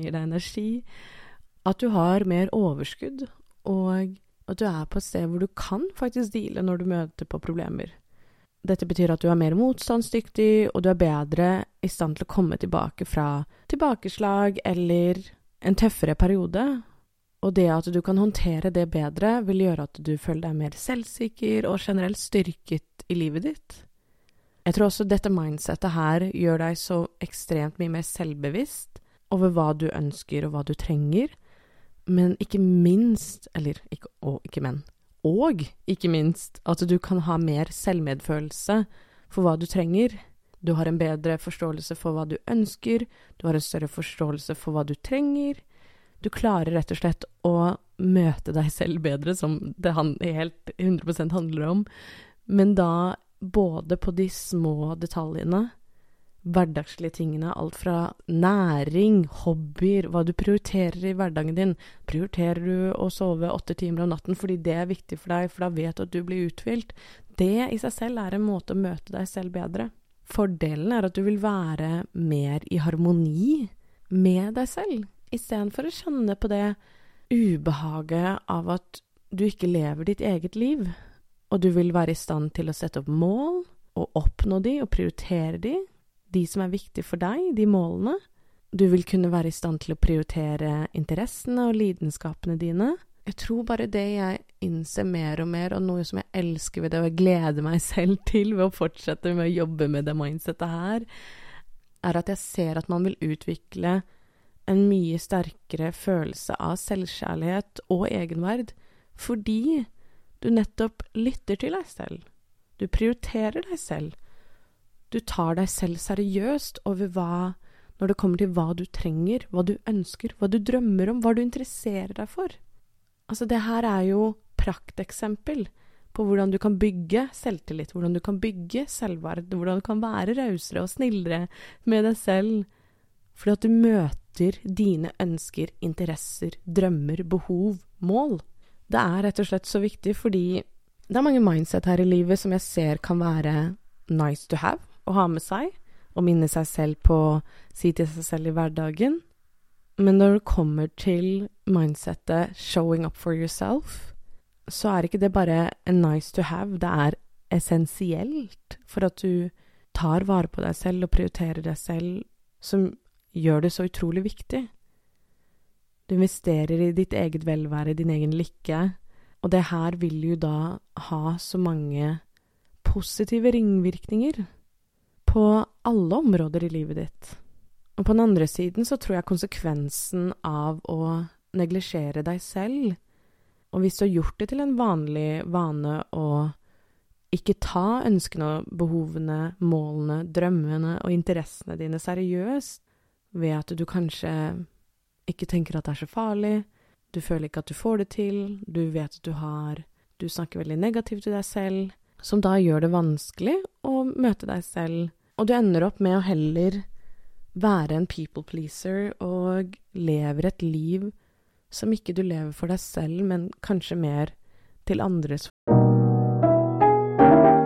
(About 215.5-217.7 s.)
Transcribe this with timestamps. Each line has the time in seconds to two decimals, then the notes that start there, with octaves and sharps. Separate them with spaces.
215.67 B2 G3 A#3 D#4 D#5
216.43 E4 E5
216.80 G#4 G#5
217.18 D#3 A#3 C#4 G4 G5
217.31 E4 E5
217.43 G4 G5